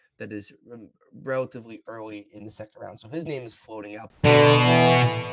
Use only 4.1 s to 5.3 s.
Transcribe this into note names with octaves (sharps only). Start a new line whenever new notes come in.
B2 D3
E3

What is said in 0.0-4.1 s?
that is um, relatively early in the second round, so his name is floating out.